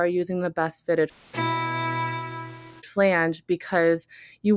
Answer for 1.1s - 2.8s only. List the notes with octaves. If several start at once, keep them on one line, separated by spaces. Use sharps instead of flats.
B2 E4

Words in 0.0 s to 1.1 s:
are using the best fitted